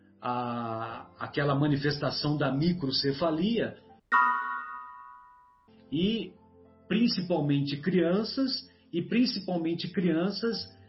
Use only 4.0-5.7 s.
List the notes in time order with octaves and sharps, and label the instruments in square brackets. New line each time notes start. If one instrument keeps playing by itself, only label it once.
[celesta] B5 C#6 D#6 F6 F#6 A#6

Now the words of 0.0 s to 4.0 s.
a, aquela manifestação da microcefalia